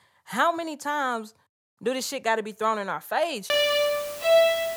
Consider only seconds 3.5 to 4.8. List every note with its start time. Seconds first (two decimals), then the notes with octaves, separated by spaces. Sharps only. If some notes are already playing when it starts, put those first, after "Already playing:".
Already playing: D5
4.20 E5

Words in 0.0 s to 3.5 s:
how many times do this shit got to be thrown in our face?